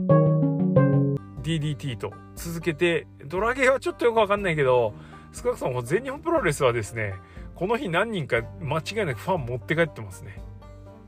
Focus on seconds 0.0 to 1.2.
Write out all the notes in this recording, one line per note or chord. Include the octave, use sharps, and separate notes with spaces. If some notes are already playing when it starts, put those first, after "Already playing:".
Already playing: F#3
D#3 C#5
D#3
C#4
F#3
C#3 C5
C#3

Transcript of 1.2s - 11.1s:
DDT と続けて、ドラゲーはちょっとよくわかんないけど、少なくとも全日本プロレスはですね、この日何人か間違いなくファン持って帰ってますね。